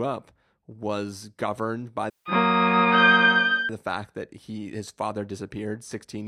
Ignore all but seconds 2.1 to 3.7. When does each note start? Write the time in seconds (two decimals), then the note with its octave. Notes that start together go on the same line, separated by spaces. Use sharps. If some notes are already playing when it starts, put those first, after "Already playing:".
2.29 F#3 A#3 D#6
2.94 G6